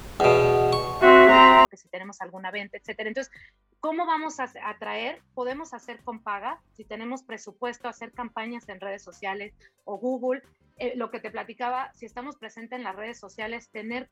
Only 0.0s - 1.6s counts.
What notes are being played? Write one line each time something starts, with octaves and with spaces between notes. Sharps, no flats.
E2 B2
C#6
C4 F#4 E5
C4 A#5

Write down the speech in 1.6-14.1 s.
que si tenemos alguna venta, etcétera. Entonces, ¿cómo vamos a atraer? Podemos hacer con paga, si tenemos presupuesto, hacer campañas en redes sociales o Google. Eh, lo que te platicaba, si estamos presentes en las redes sociales, tener